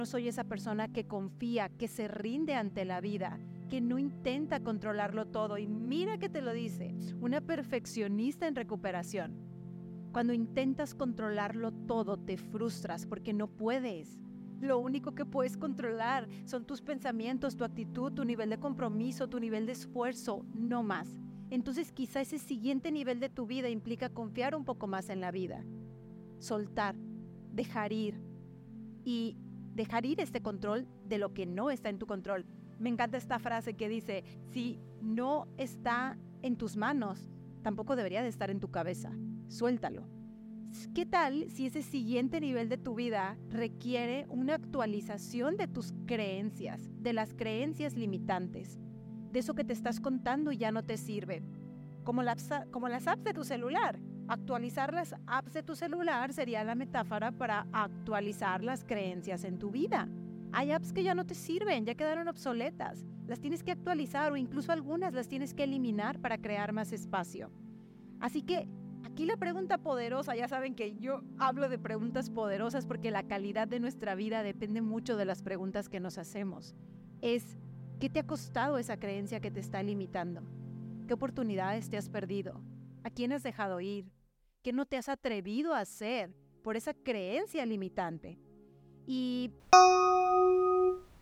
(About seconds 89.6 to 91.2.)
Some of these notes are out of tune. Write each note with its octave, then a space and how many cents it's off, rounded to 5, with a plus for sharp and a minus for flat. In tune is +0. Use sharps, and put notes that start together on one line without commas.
F#4 -10 D#6 +0